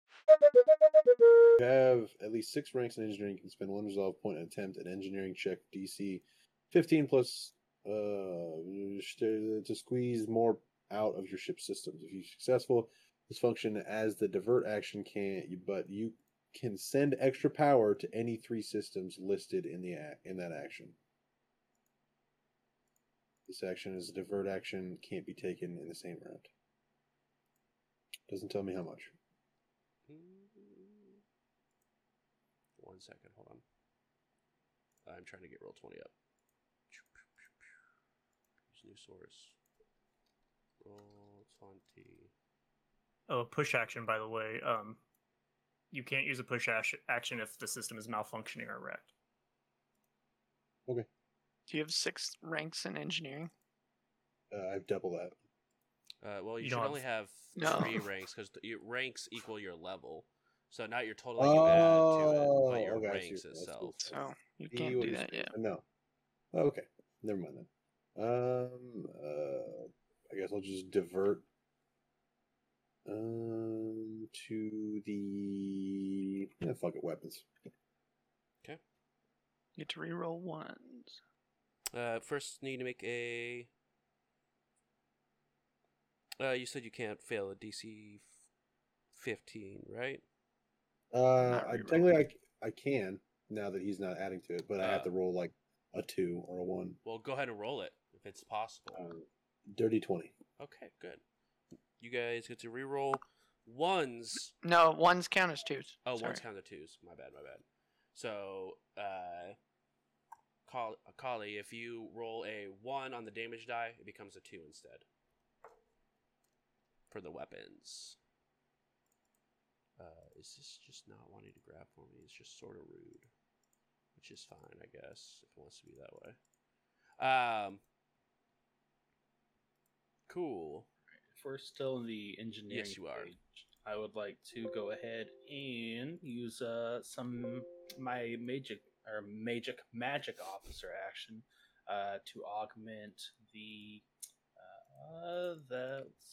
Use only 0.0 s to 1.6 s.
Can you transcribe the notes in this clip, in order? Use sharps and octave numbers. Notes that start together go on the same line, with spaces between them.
D#5
D5
B4
D#5
D#5
D#5
B4
A#4